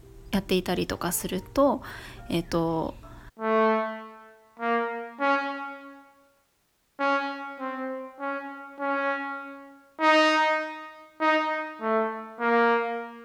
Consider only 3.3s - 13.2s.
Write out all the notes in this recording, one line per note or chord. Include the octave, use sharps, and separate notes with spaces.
A3
A#3
C#4
C#4
C4
C#4
C#4
D#4
D#4
A3
A#3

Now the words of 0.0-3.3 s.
やっていたりとかするとえっと